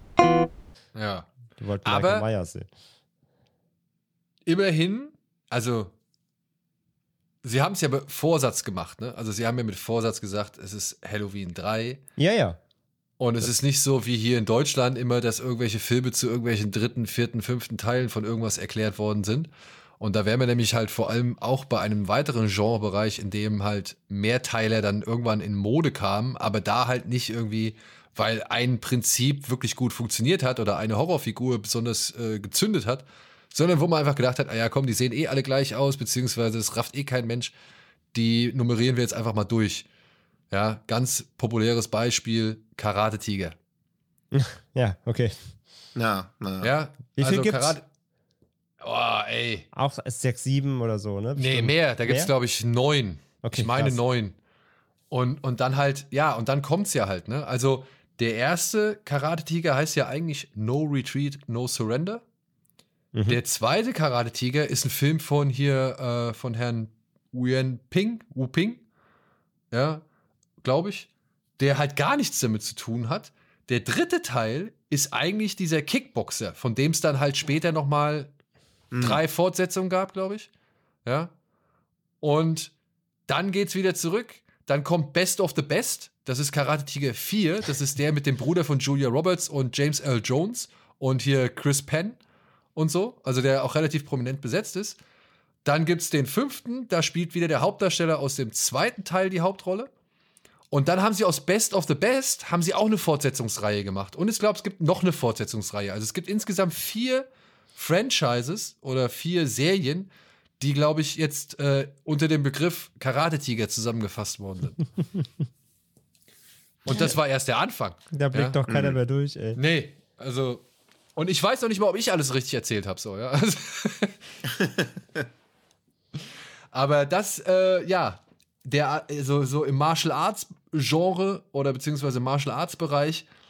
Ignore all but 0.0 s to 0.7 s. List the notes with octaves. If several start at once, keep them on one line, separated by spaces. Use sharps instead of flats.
E3 B3 F4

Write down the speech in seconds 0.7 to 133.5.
Ja. Die wollten Aber- Michael Myers sehen. Immerhin, also sie haben es ja mit Vorsatz gemacht, ne? Also sie haben ja mit Vorsatz gesagt, es ist Halloween 3 Ja, ja. und es ist nicht so wie hier in Deutschland immer, dass irgendwelche Filme zu irgendwelchen dritten, vierten, fünften Teilen von irgendwas erklärt worden sind. Und da wären wir nämlich halt vor allem auch bei einem weiteren Genrebereich, in dem halt Mehrteiler dann irgendwann in Mode kamen, aber da halt nicht irgendwie, weil ein Prinzip wirklich gut funktioniert hat oder eine Horrorfigur besonders äh, gezündet hat, sondern wo man einfach gedacht hat, ah ja, komm, die sehen eh alle gleich aus, beziehungsweise es rafft eh kein Mensch, die nummerieren wir jetzt einfach mal durch. Ja, ganz populäres Beispiel, Karate Tiger. Ja, okay. Ja, na. Ja, Wie viel gibt's? Karate. Oh, ey. Auch 6, 7 oder so, ne? Nee, Bestimmt. mehr. Da gibt's Mehr? glaube ich, neun. Okay, ich meine krass. neun. Und, und dann halt, ja, und dann kommt's ja halt, ne? Also, der erste Karate-Tiger heißt ja eigentlich No Retreat, No Surrender. Mhm. Der zweite Karate-Tiger ist ein Film von hier, äh, von Herrn Wen Ping, Wu Ping. Ja, glaube ich. Der halt gar nichts damit zu tun hat. Der dritte Teil ist eigentlich dieser Kickboxer, von dem es dann halt später noch mal drei Fortsetzungen gab, glaube ich. Ja. Und dann geht's wieder zurück. Dann kommt Best of the Best. Das ist Karate Tiger 4. Das ist der mit dem Bruder von Julia Roberts und James L. Jones und hier Chris Penn und so. Also der auch relativ prominent besetzt ist. Dann gibt's den fünften. Da spielt wieder der Hauptdarsteller aus dem zweiten Teil die Hauptrolle. Und dann haben sie aus Best of the Best, haben sie auch eine Fortsetzungsreihe gemacht. Und ich glaube, es gibt noch eine Fortsetzungsreihe. Also es gibt insgesamt vier Franchises oder vier Serien, die, glaube ich, jetzt äh, unter dem Begriff Karate-Tiger zusammengefasst worden sind. Und das war erst der Anfang. Da blickt ja? doch keiner mehr durch, ey. Nee, also. Und ich weiß noch nicht mal, ob ich alles richtig erzählt habe, so, ja. Also, Aber das, äh, ja, der, so, so im Martial Arts Genre oder beziehungsweise Martial Arts Bereich.